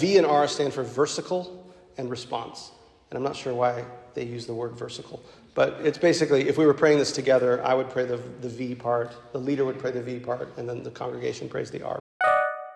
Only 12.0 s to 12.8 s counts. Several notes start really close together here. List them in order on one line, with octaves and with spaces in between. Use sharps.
F#5 D#5 D5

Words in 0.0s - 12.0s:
V and R stand for versicle and response. And I'm not sure why they use the word versicle. But it's basically, if we were praying this together, I would pray the, the V part, the leader would pray the V part, and then the congregation prays the R